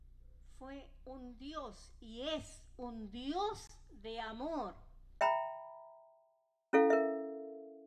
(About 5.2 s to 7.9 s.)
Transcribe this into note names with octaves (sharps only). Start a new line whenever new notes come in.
E5 G5 A#5 B5
C#4 E4 A4 F5
A#4 E5